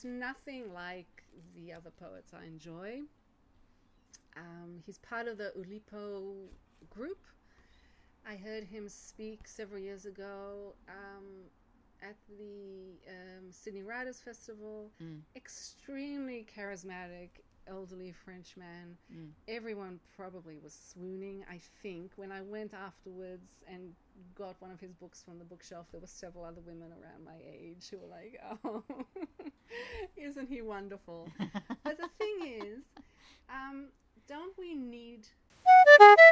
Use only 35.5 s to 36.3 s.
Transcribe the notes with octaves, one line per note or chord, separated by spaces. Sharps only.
F#5
D5
G#4
E5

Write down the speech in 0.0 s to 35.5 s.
nothing like the other poets I enjoy. Um, he's part of the Oulipo group. I heard him speak several years ago um, at the um, Sydney Writers Festival. Mm. Extremely charismatic, elderly Frenchman Mm. everyone probably was swooning i think when i went afterwards and got one of his books from the bookshelf there were several other women around my age who were like oh isn't he wonderful but the thing is um, don't we need